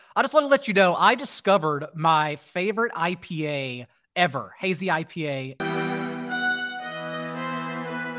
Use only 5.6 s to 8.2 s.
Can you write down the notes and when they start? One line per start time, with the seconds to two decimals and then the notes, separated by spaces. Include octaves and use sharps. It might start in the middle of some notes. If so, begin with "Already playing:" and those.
Already playing: E3 G3 B3 G5
6.31 F#5
6.82 E3 B3 D#5
7.33 C5
7.85 B4